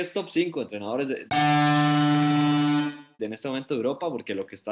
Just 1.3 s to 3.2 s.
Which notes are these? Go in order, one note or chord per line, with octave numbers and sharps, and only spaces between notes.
D4 F#5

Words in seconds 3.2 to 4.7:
en este momento de Europa, porque lo que está